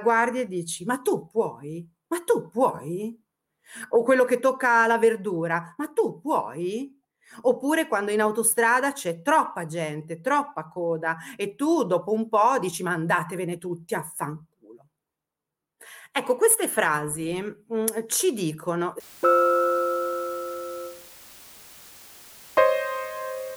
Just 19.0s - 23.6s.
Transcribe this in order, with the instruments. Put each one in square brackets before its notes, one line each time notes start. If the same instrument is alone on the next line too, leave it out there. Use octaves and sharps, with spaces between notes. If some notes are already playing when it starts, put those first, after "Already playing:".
[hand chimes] F4 C5 E6 F6
[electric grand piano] C5 C#5 D#5 C6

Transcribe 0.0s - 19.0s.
guardi e dici ma tu puoi? Ma tu puoi? O quello che tocca la verdura, ma tu puoi? Oppure quando in autostrada c'è troppa gente, troppa coda e tu dopo un po' dici ma andatevene tutti a fanculo. Ecco, queste frasi mh, mm, ci dicono,